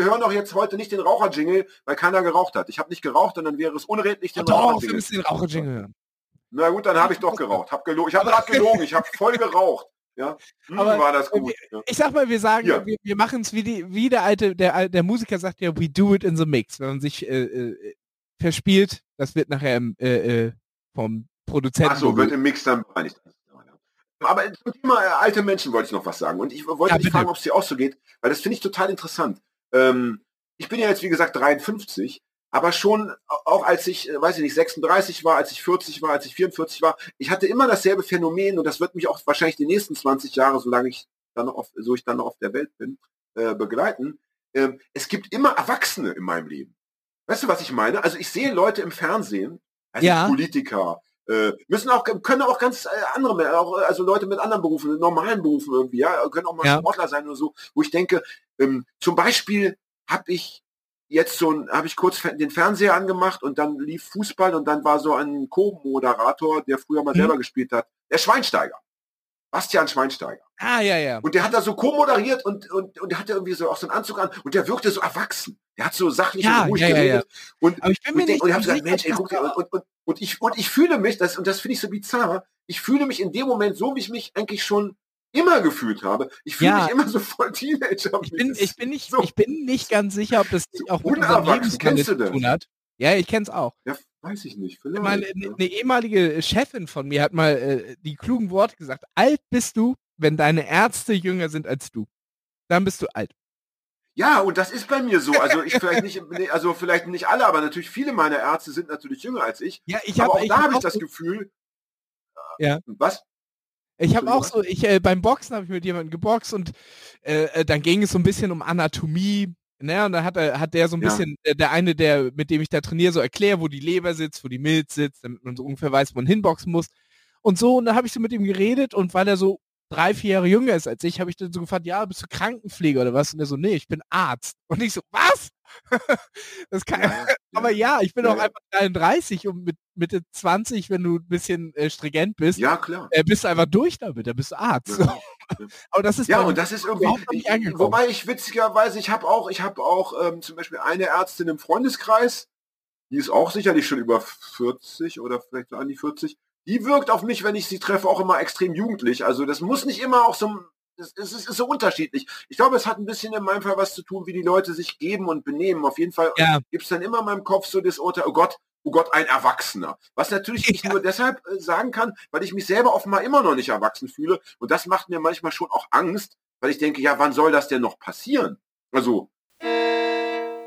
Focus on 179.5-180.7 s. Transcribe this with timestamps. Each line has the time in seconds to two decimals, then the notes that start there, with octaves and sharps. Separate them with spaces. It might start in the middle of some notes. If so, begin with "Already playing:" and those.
179.63 A#3 E4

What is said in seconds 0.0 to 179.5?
hören auch jetzt heute nicht den Raucher-Jingle, weil keiner geraucht hat. Ich habe nicht geraucht und dann wäre es unredlich, den doch, wir Raucher-Jingle. müssen den Raucher-Jingle hören. Na gut, dann habe ich doch geraucht. Hab gelo ich habe gerade gelogen, ich habe voll geraucht. Ja, hm, Aber war das gut. Ja. Ich sag mal, wir sagen, Ja. wir, wir machen es wie, die, wie der alte, der, der Musiker sagt ja, we do it in the mix. Wenn man sich äh, äh, verspielt, das wird nachher äh, äh, vom Produzenten. Ach so, wird im Mix dann bereinigt. Aber zum Thema äh, alte Menschen wollte ich noch was sagen. Und ich wollte Ja, dich fragen, ob es dir auch so geht, weil das finde ich total interessant. Ähm, ich bin ja jetzt, wie gesagt, 53, aber schon auch als ich, äh, weiß ich nicht, 36 war, als ich 40 war, als ich 44 war, ich hatte immer dasselbe Phänomen und das wird mich auch wahrscheinlich die nächsten 20 Jahre, solange ich dann noch auf, so ich dann noch auf der Welt bin, äh, begleiten. Ähm, es gibt immer Erwachsene in meinem Leben. Weißt du, was ich meine? Also ich sehe Leute im Fernsehen, also Ja. Politiker, äh, müssen auch, können auch ganz äh, andere, Men- auch, äh, also Leute mit anderen Berufen, normalen Berufen irgendwie, ja, können auch mal Ja. Sportler sein oder so, wo ich denke, ähm, zum Beispiel habe ich jetzt so ein, habe ich kurz den Fernseher angemacht und dann lief Fußball und dann war so ein Co-Moderator, der früher mal Mhm. selber gespielt hat, der Schweinsteiger. Bastian Schweinsteiger. Ah, ja, ja. Und der hat da so co-moderiert und, und, und der hatte irgendwie so auch so einen Anzug an und der wirkte so erwachsen. Der hat so sachlich Ja, und ruhig ja, ja, geredet. Und, Aber ich bin und, mir denk- nicht und ich habe gesagt, Mensch, ey, guck dir, das- und, und, und, ich, und ich fühle mich, das, und das finde ich so bizarr, ich fühle mich in dem Moment so, wie ich mich eigentlich schon immer gefühlt habe. Ich fühle Ja. mich immer so voll Teenager. Ich bin, ich bin nicht, so ich bin nicht ganz sicher, ob das So auch mit unserem Kennst du zu das? tun hat. Ja, ich kenn's auch. Ja, weiß ich nicht. Vielleicht. Meine, ja. eine ehemalige Chefin von mir hat mal äh, die klugen Worte gesagt. Alt bist du, wenn deine Ärzte jünger sind als du. Dann bist du alt. Ja, und das ist bei mir so. Also ich vielleicht nicht, also vielleicht nicht alle, aber natürlich viele meiner Ärzte sind natürlich jünger als ich. Ja, ich aber habe auch da habe ich das Gefühl. Ja. Was? Ich habe auch so, ich äh, beim Boxen habe ich mit jemandem geboxt und äh, äh, dann ging es so ein bisschen um Anatomie. Ne, und da hat, er, hat der so ein Ja. bisschen, äh, der eine, der, mit dem ich da trainiere, so erklärt, wo die Leber sitzt, wo die Milz sitzt, damit man so ungefähr weiß, wo man hinboxen muss. Und so, und da habe ich so mit ihm geredet und weil er so drei, vier Jahre jünger ist als ich, habe ich dann so gefragt, ja, bist du Krankenpfleger oder was? Und er so, nee, ich bin Arzt. Und ich so, was? das kann, Ja, aber ja, ich bin Ja, auch einfach 33 und mit Mitte 20, wenn du ein bisschen äh, stringent bist, Ja, klar. äh, bist du einfach durch damit, dann bist du Arzt. Ja. aber das ist Ja, und das ist irgendwie, ich, wobei ich witzigerweise, ich habe auch, ich habe auch ähm, zum Beispiel eine Ärztin im Freundeskreis, die ist auch sicherlich schon über 40 oder vielleicht so an die 40. Die wirkt auf mich, wenn ich sie treffe, auch immer extrem jugendlich. Also das muss nicht immer auch so, es, es ist, ist so unterschiedlich. Ich glaube, es hat ein bisschen in meinem Fall was zu tun, wie die Leute sich geben und benehmen. Auf jeden Fall Ja. gibt's dann immer in meinem Kopf so das Urteil, oh Gott, oh Gott, ein Erwachsener. Was natürlich ich Ja. nur deshalb äh, sagen kann, weil ich mich selber offenbar immer noch nicht erwachsen fühle. Und das macht mir manchmal schon auch Angst, weil ich denke, ja, wann soll das denn noch passieren? Also,